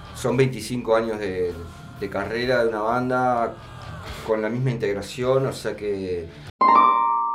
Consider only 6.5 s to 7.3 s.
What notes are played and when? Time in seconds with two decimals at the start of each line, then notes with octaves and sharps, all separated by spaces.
6.61 C6
6.68 A#5
6.75 D6